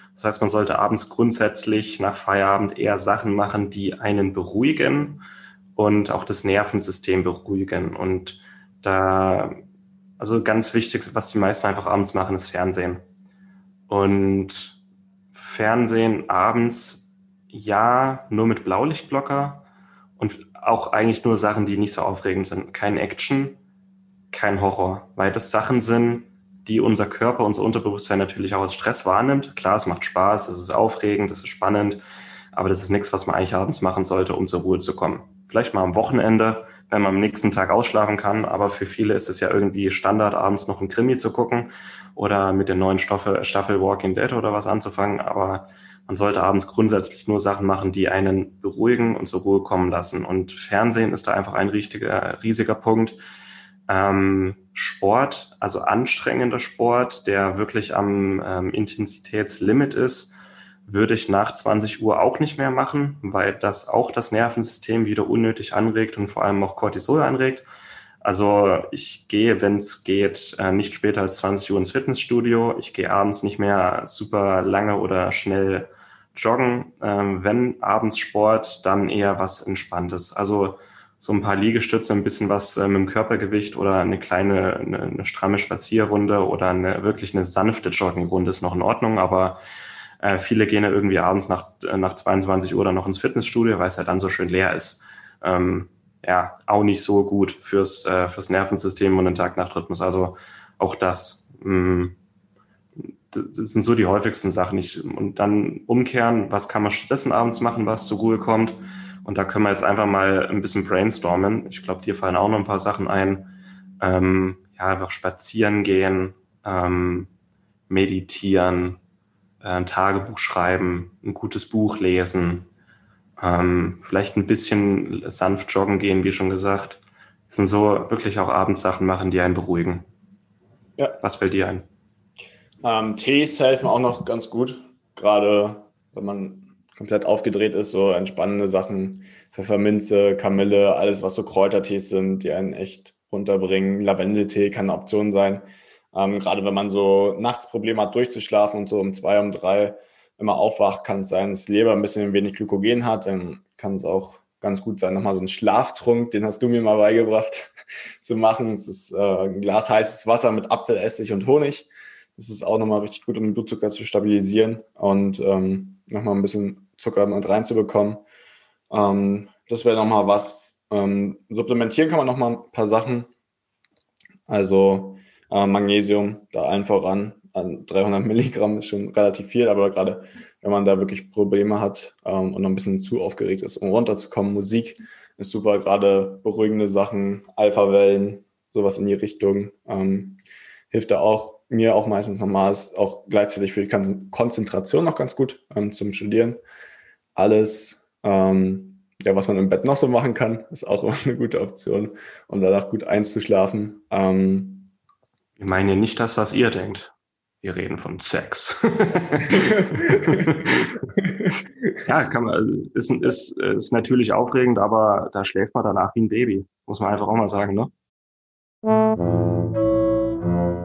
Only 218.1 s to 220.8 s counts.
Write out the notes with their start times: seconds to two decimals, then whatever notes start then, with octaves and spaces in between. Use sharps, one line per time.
218.85 A#2 A3
219.17 F2 A2 E3
219.75 A#1 E4 C#5
220.39 F2 A#2 F3